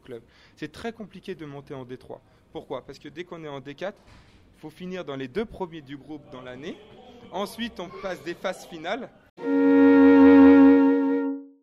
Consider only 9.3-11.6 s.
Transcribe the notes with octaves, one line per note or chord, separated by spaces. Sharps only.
C#4 A#4